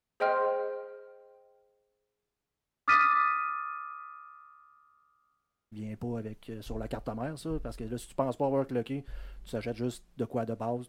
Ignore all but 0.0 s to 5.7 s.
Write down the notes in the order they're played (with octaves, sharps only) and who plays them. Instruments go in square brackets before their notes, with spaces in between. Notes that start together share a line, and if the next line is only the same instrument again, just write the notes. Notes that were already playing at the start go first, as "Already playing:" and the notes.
[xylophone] G#4 C5 D#5 G5 C6 F6
[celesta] D6 D#6 F6 A6 B6 D#7